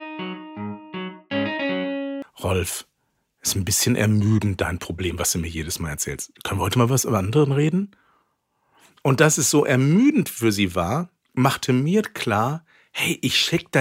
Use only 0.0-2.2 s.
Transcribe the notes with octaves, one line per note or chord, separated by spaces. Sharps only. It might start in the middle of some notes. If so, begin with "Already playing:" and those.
Already playing: D#4
F#3
G#2
F#3
G#2 C#4
D#4
C#4
F#3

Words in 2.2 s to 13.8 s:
Rolf, ist ein bisschen ermüdend dein Problem, was du mir jedes Mal erzählst. Können wir heute mal was über anderen reden? Und dass es so ermüdend für sie war, machte mir klar, hey, ich steck da